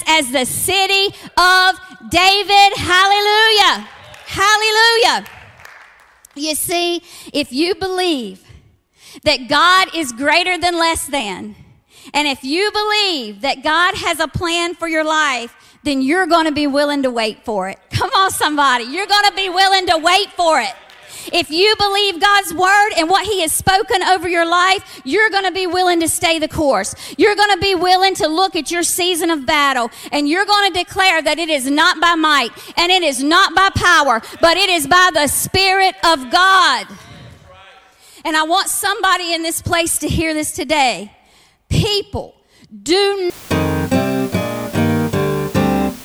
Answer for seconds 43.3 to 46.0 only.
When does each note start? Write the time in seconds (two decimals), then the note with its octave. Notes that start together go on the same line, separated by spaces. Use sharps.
43.51 F2 D#3 G#3 D#4
43.91 C3 G3 C4
44.32 A#2 G#3 D4
44.73 G2 D#3 A#3 D#4
45.13 D2 D3 G3
45.55 D2 D3 G3 C4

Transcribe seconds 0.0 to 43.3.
as the city of David. Hallelujah! Hallelujah! You see, if you believe that God is greater than less than, and if you believe that God has a plan for your life, then you're going to be willing to wait for it. Come on, somebody. You're going to be willing to wait for it. If you believe God's word and what He has spoken over your life, you're going to be willing to stay the course. You're going to be willing to look at your season of battle and you're going to declare that it is not by might and it is not by power, but it is by the Spirit of God. And I want somebody in this place to hear this today. People do